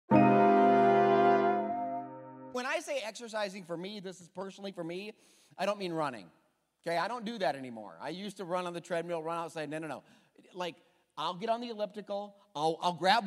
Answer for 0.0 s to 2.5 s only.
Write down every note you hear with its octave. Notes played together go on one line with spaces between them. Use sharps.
C3 G#3 D#4 F4 G4 B4 F5 D#7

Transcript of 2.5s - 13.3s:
when I say exercising for me, this is personally for me, I don't mean running. Okay, I don't do that anymore. I used to run on the treadmill, run outside. No, no, no. Like, I'll get on the elliptical, I'll, I'll grab